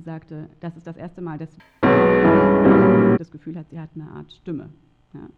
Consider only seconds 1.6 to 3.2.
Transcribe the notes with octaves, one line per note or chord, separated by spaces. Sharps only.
B1 B2 G#3 B3
G2 E3 G#3 C#4 E4
B1 A#2 G3 C#4 E4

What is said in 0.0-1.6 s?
sagte, das ist das erste Mal, dass sie